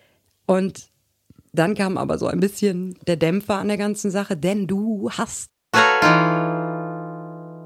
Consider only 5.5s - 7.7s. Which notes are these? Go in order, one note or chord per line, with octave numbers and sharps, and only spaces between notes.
F#4 A4 B4 C#5 F5 A#5
E3 D#4 F4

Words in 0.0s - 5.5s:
Und dann kam aber so ein bisschen der Dämpfer an der ganzen Sache, denn du hast